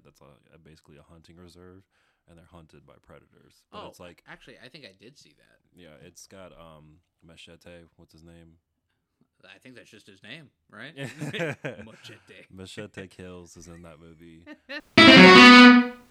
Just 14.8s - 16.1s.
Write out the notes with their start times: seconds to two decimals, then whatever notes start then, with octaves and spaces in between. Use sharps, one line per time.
14.98 E4
15.08 C4
15.17 F#3
15.26 F#4
15.35 B3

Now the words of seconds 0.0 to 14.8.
that's a, a basically a hunting reserve and they're hunted by predators. But oh, it's like actually, I think I did see that. yeah, it's got um Machete, what's his name? I think that's just his name, right? Machete. Machete Kills is in that movie.